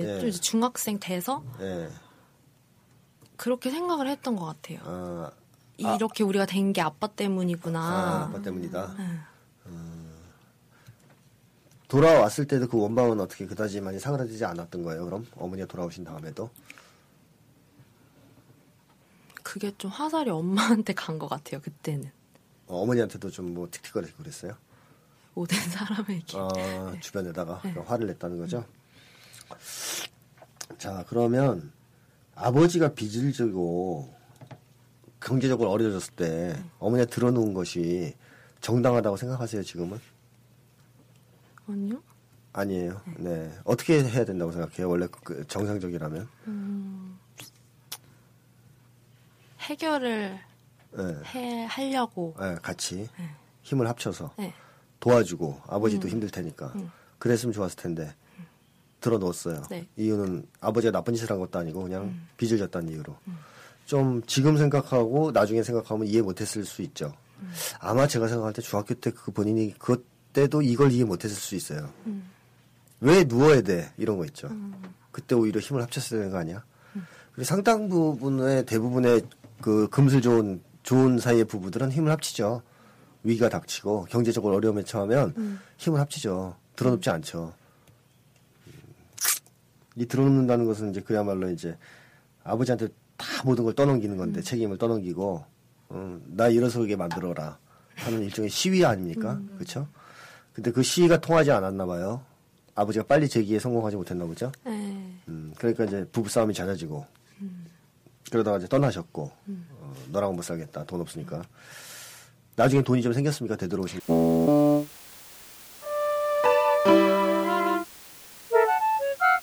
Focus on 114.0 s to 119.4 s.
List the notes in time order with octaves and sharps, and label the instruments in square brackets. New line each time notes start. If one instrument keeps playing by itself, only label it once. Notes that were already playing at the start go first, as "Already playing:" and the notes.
[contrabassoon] E2
D3
[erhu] D5
[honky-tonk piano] B4 A5
G3 E4
[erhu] F4
[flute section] A4 A#4 E5
F#5 A5
A5
C#5
F5 F#5 E6 F6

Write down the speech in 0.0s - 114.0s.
네. 좀 이제 중학생 돼서 예. 그렇게 생각을 했던 것 같아요. 아, 이렇게 우리가 된게 아빠 때문이구나. 아, 아빠 때문이다. 음. 돌아왔을 때도 그 원방은 어떻게 그다지 많이 사그라들지 않았던 거예요, 그럼? 어머니가 돌아오신 다음에도? 그게 좀 화살이 엄마한테 간것 같아요. 그때는 어, 어머니한테도 좀뭐 틱틱거리고 그랬어요? 모든 사람에게. 아, 주변에다가 화를 냈다는 거죠? 자, 그러면 아버지가 빚을 지고 경제적으로 어려졌을 때 어머니가 들어놓은 것이 정당하다고 생각하세요, 지금은? 아니요? 아니에요. 네. 어떻게 해야 된다고 생각해요? 원래 그 정상적이라면? 해결을 네. 해 하려고. 네, 같이 힘을 합쳐서 네. 도와주고 아버지도 힘들 테니까 그랬으면 좋았을 텐데 들어 놓았어요. 네. 이유는 아버지가 나쁜 짓을 한 것도 아니고 그냥 빚을 졌다는 이유로 좀 지금 생각하고 나중에 생각하면 이해 못했을 수 있죠. 아마 제가 생각할 때 중학교 때그 본인이 그때도 이걸 이해 못했을 수 있어요. 왜 누워야 돼 이런 거 있죠. 그때 오히려 힘을 합쳤어야 되는 거 아니야? 그리고 상당 부분의 대부분의 그 금슬 좋은 좋은 사이의 부부들은 힘을 합치죠. 위기가 닥치고 경제적으로 어려움에 처하면 힘을 합치죠. 들어눕지 않죠. 음, 이 들어눕는다는 것은 이제 그야말로 이제 아버지한테 다 모든 걸 떠넘기는 건데 책임을 떠넘기고 어, 나 일어서게 만들어라 하는 일종의 시위 아닙니까? 그렇죠? 근데 그 시위가 통하지 않았나 봐요. 아버지가 빨리 재기에 성공하지 못했나 보죠. 네. 음, 그러니까 이제 부부싸움이 잦아지고, 그러다가 이제 떠나셨고, 어, 너랑은 못 살겠다. 돈 없으니까. 나중에 돈이 좀 생겼습니까? 되돌아오신